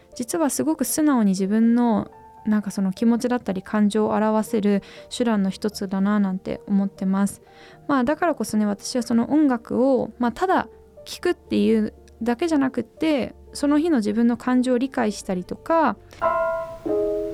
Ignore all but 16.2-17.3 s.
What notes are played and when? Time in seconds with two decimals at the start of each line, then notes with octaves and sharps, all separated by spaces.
16.22 E5 B5 C6 E6 F6
16.85 E4 G#4 D#5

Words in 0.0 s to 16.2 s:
実はすごく素直に自分のなんかその気持ちだったり感情を表せる手段の一つだななんて思ってます。まあだからこそね私はその音楽を、まあ、ただ聴くっていうだけじゃなくってその日の自分の感情を理解したりとか